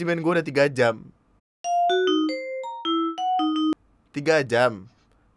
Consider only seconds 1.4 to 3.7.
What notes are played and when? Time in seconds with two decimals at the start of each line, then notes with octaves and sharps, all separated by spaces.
1.64 F5
1.90 F#4
2.07 D#4
2.29 C5
2.64 A#5
2.85 E4
3.18 F#5
3.39 D#4
3.56 D#4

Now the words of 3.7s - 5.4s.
tiga jam.